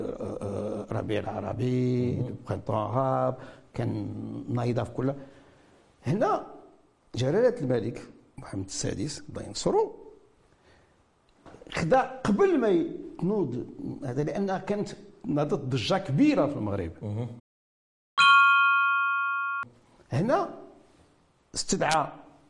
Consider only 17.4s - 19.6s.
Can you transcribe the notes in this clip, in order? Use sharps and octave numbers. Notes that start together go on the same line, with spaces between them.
C#6 F6 D#7 G7